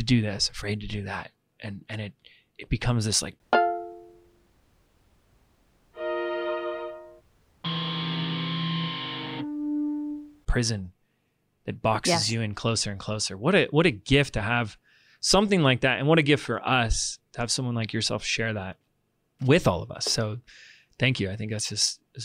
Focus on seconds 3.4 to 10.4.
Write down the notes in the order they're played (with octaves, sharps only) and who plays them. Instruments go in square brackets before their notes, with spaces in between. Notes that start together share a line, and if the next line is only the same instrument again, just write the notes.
[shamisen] F4 A4 F5
[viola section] F4 A#4 D#5
[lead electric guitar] C3 D#3 [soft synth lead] E3
[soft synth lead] D4